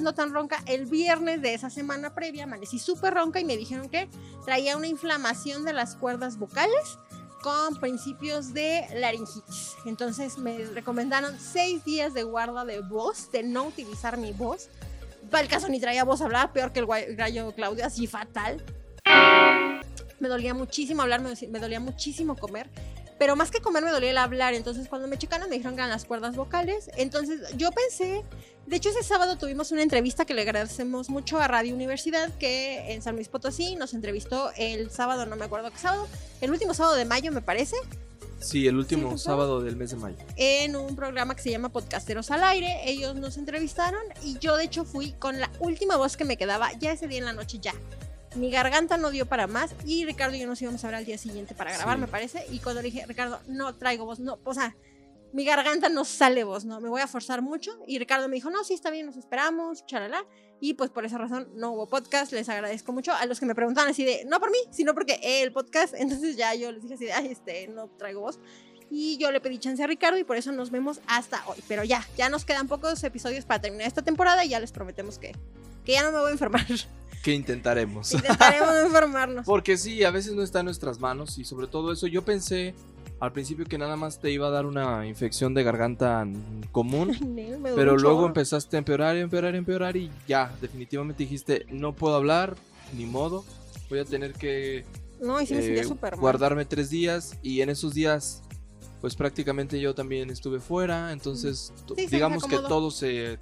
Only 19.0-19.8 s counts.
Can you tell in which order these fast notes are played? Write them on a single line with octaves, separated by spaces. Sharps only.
G4 D#4 F#4 C#4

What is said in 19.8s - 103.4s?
Me dolía muchísimo hablar, me dolía muchísimo comer. Pero más que comer me dolía el hablar. Entonces cuando me checaron me dijeron que eran las cuerdas vocales. Entonces yo pensé, de hecho ese sábado tuvimos una entrevista que le agradecemos mucho a Radio Universidad que en San Luis Potosí nos entrevistó el sábado, no me acuerdo qué sábado, el último sábado de mayo me parece, Sí, el último pues, sábado del mes de mayo. en un programa que se llama Podcasteros al Aire. Ellos nos entrevistaron y yo de hecho fui con la última voz que me quedaba ya ese día en la noche ya. Mi garganta no dio para más y Ricardo y yo nos íbamos a ver al día siguiente para grabar, Sí. me parece. Y cuando le dije, Ricardo, no traigo voz, no, o sea, mi garganta no sale voz, ¿no? Me voy a forzar mucho. Y Ricardo me dijo, no, sí, está bien, nos esperamos, charala. Y pues por esa razón no hubo podcast. Les agradezco mucho a los que me preguntaban así de, no por mí, sino porque el podcast. Entonces ya yo les dije así de, ay, este, no traigo voz. Y yo le pedí chance a Ricardo y por eso nos vemos hasta hoy. Pero ya, ya nos quedan pocos episodios para terminar esta temporada y ya les prometemos que, que ya no me voy a enfermar. Que intentaremos. Intentaremos no enfermarnos. Porque sí, a veces no está en nuestras manos y sobre todo eso yo pensé al principio que nada más te iba a dar una infección de garganta común, pero luego empezaste a empeorar, empeorar, empeorar y ya, definitivamente dijiste, no puedo hablar, ni modo, voy a tener que No, y sí me eh, guardarme tres días y en esos días pues prácticamente yo también estuve fuera, entonces Sí, digamos que todo se,